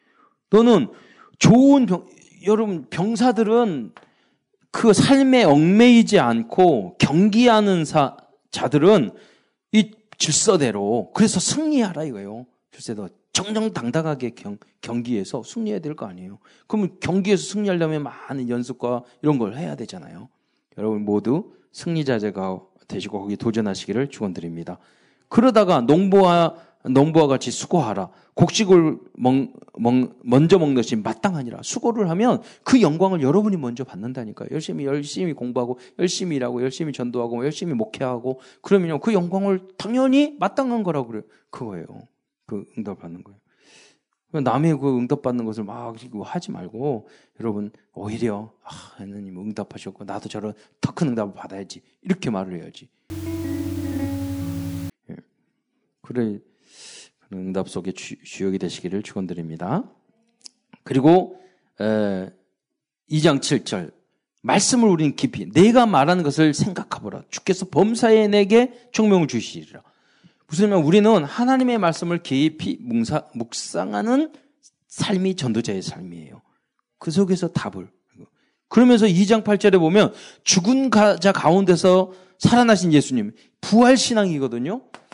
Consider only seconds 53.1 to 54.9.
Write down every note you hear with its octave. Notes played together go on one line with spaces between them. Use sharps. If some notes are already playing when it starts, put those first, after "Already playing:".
Already playing: F#2 C#3 D#4 E4
F#2 E4
C#4
D4
F#2
D4
C#4
C4
G#2 C#4
E3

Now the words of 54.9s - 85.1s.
예. 그래 응답 속에 주, 역이 되시기를 축원드립니다. 그리고 에, 2장 7절 말씀을 우리는 깊이 내가 말하는 것을 생각하보라. 주께서 범사에 내게 총명을 주시리라. 무슨 말 우리는 하나님의 말씀을 깊이 묵사, 묵상하는 삶이 전도자의 삶이에요. 그 속에서 답을. 그러면서 2장 8절에 보면 죽은 자 가운데서 살아나신 예수님, 부활신앙이거든요.